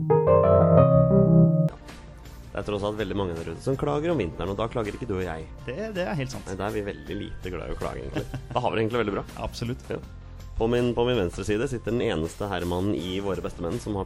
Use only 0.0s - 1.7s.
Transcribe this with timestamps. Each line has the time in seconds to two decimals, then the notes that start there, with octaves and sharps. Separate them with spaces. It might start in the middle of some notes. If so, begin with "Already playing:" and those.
Already playing: D#3
0.10 C#3 G#4 A#4
0.26 F#2 C5 D5
0.43 F#2 D5 E5
0.60 E3 D#5 F5
0.77 C3 C#5 D#5
0.93 C#2
1.11 G3
1.27 E3
1.43 D3